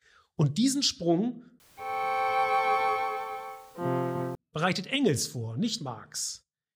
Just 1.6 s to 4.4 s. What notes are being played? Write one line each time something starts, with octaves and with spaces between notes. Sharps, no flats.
A4 C5 G5 C#6
C3 F3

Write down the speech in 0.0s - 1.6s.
Und diesen Sprung